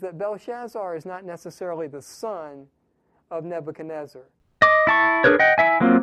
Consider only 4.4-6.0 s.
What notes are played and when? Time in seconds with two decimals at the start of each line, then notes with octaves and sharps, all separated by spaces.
4.62 D#5 D6
4.87 E4 A5 C#6
5.24 D4 G#4 A#4 B4 C#5
5.39 D#5 F#5 G5
5.58 E4 E5 G#5
5.80 F#3 A#3 C4 F4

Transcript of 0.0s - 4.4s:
that Belshazzar is not necessarily the son of Nebuchadnezzar.